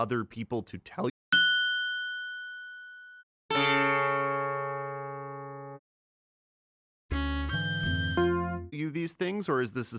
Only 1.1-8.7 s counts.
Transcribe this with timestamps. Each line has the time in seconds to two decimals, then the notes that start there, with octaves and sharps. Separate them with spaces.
1.33 F#6 G7
3.50 C#3 A4
7.11 D2 C#4
7.51 G#2 D3 E3 G6
7.83 F2 A3
8.17 F3 F4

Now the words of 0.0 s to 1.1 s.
other people to tell